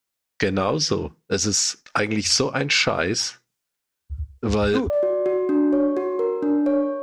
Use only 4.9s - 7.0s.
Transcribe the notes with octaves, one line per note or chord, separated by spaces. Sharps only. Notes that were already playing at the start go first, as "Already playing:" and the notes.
Already playing: D5
F#4
F#4
D4
C#5
F#4
A#4
D4
C#5